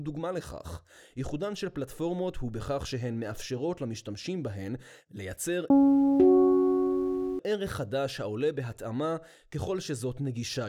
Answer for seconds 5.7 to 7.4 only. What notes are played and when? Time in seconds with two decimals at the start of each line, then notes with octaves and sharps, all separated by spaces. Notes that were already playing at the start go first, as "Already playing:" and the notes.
Already playing: C#4
6.20 F#4